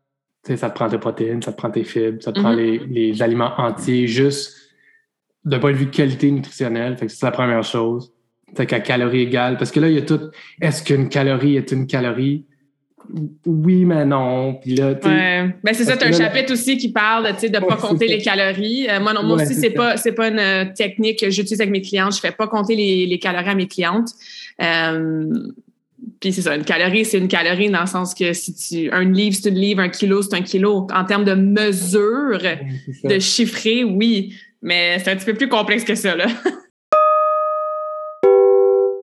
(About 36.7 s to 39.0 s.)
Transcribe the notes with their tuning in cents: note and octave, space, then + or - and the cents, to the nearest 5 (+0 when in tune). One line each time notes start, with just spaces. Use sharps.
D#5 -20 D#6 +5
G4 +0 B4 +0